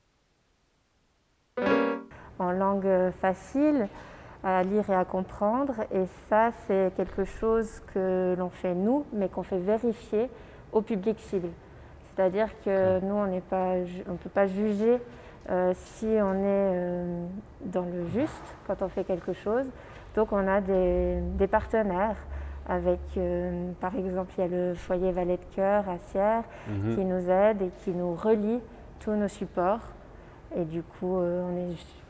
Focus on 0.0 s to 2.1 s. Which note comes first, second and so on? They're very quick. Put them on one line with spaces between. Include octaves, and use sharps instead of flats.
B3 G3 C#4 A#3